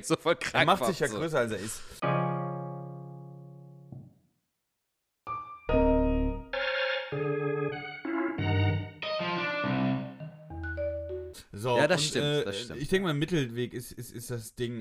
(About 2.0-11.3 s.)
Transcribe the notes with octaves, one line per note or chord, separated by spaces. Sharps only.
C#3 F3 C#4 D5 D#5
D6
D1 C4 A#4 D#5
C5 C#5 G#5 A#5 F6 A6
D3 G#4
F#5
C#4 E4 F4
G2 D#3 F#5 A#5
D#5
F3
D4
C2
D#3
E2
F#6
D5
F#4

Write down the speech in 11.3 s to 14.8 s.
So, Ja, das und, stimmt, Äh, das stimmt. Ich denke mal, Mittelweg ist, ist, ist das Ding.